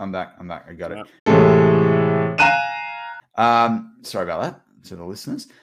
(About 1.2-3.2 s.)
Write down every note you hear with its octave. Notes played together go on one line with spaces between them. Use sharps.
A2 C3 E3 G#3 A4
F5 G#5 A#5 F#6 D#7 E7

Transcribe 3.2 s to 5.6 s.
Um, sorry about that to the listeners.